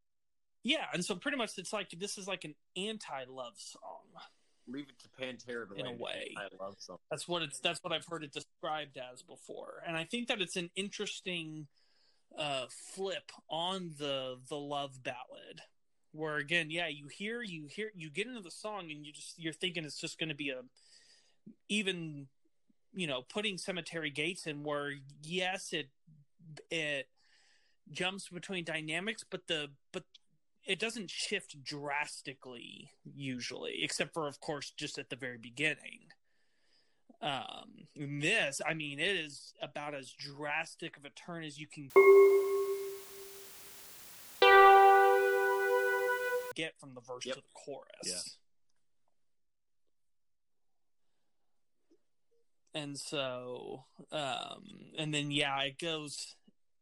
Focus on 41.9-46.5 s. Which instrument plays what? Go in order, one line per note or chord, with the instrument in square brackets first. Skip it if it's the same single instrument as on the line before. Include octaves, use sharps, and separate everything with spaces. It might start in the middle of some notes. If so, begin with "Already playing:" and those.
[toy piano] G4
[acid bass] G4 [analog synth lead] B4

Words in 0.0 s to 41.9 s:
yeah, and so pretty much it's like this is like an anti-love song. Leave it to Pantera to In a way. I love something. That's what it's. That's what I've heard it described as before, and I think that it's an interesting uh, flip on the the love ballad, where again, yeah, you hear you hear you get into the song and you just you're thinking it's just going to be a even you know putting cemetery gates in where yes it it jumps between dynamics, but the but it doesn't shift drastically usually, except for of course just at the very beginning. Um, this, I mean, it is about as drastic of a turn as you can